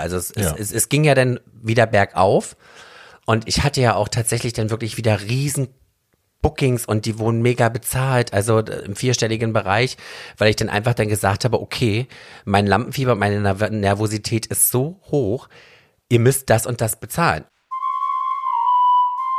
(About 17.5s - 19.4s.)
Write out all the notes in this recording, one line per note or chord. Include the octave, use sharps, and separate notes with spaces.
C6
C#6
C6
C#6
C6
C#6
C6
B5
A#5
B5
C6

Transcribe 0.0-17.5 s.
Also es, Ja. es, es, es ging ja dann wieder bergauf und ich hatte ja auch tatsächlich dann wirklich wieder riesen Bookings und die wurden mega bezahlt, also äh, im vierstelligen Bereich, weil ich dann einfach dann gesagt habe, okay, mein Lampenfieber, meine Nerv- Nervosität ist so hoch, ihr müsst das und das bezahlen.